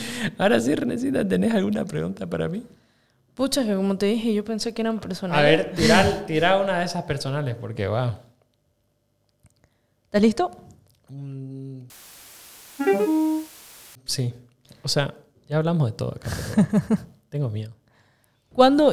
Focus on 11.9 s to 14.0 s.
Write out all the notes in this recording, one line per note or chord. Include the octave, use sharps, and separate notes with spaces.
C#4
G4
G3
G#4
D#4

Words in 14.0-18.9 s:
sí. O sea, Ya hablamos de todo acá, pero tengo miedo. ¿Cuándo